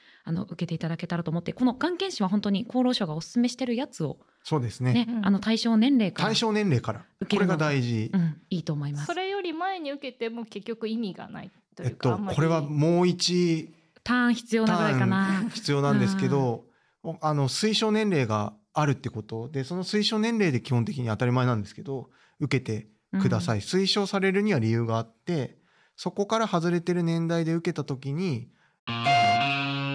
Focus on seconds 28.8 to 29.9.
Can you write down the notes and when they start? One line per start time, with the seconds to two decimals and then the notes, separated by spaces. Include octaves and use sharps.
28.89 A#2
29.06 C#3 F5
29.15 A#2
29.22 G#2
29.31 A#2
29.40 C#3